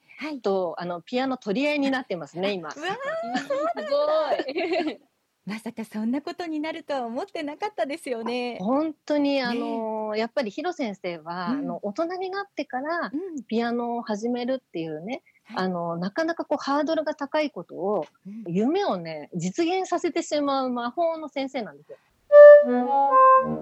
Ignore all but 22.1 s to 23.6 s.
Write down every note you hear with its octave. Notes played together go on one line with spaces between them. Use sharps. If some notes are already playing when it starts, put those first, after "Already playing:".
D5
B3
C#4
C5
D#2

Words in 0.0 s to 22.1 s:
はい。とあのピアノ取り合いになってますね、今。すごい。まさかそんなことになるとは思ってなかったですよね。本当にあの、やっぱりヒロ先生は、うんあの大人になってからうんピアノを始めるっていうね、はいあの、なかなかこうハードルが高いことを、うん夢をね、実現させてしまう魔法の先生なんですよ。